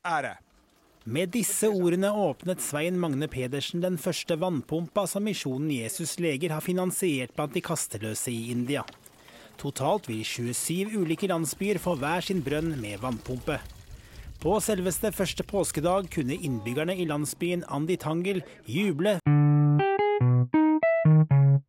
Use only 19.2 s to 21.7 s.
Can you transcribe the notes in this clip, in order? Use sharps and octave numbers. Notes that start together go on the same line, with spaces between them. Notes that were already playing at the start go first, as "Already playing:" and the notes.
D3
G4
G#4
B2
D#4
E5
D#3
C#3